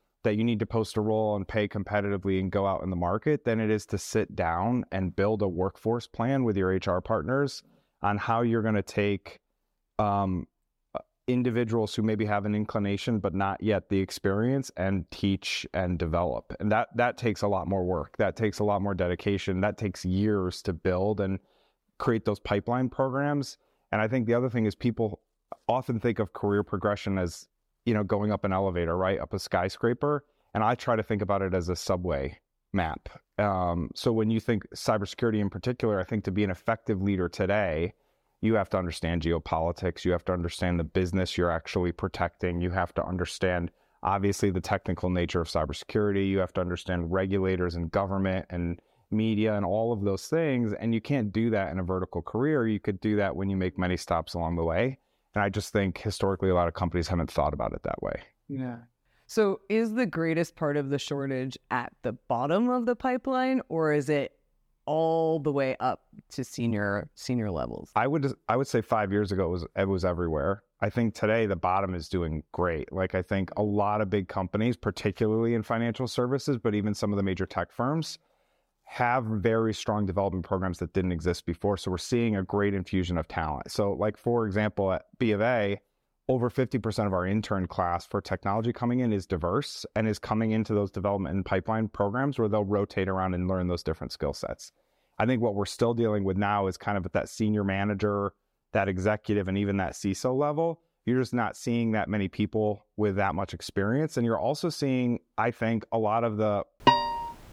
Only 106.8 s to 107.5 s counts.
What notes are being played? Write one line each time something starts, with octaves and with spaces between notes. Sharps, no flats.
A#5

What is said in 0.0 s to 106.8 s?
that you need to post a role and pay competitively and go out in the market than it is to sit down and build a workforce plan with your HR partners on how you're going to take um, individuals who maybe have an inclination but not yet the experience and teach and develop. And that that takes a lot more work. That takes a lot more dedication. That takes years to build and create those pipeline programs. And i think the other thing is people often think of career progression as you know going up an elevator right? Up a skyscraper. And i try to think about it as a subway map. Um, so when you think cybersecurity in particular i think to be an effective leader today you have to understand geopolitics. You have to understand the business you're actually protecting. You have to understand, obviously, the technical nature of cybersecurity. You have to understand regulators and government and media and all of those things. And you can't do that in a vertical career. You could do that when you make many stops along the way. And I just think historically, a lot of companies haven't thought about it that way. Yeah. So, is the greatest part of the shortage at the bottom of the pipeline, or is it all the way up to senior senior levels? I would I would say five years ago it was it was everywhere. I think today the bottom is doing great. Like I think a lot of big companies, particularly in financial services, but even some of the major tech firms, have very strong development programs that didn't exist before. So we're seeing a great infusion of talent. So like for example at B of A, over 50% of our intern class for technology coming in is diverse and is coming into those development and pipeline programs where they'll rotate around and learn those different skill sets. I think what we're still dealing with now is kind of at that senior manager, that executive, and even that CISO level. You're just not seeing that many people with that much experience. And you're also seeing, I think, a lot of the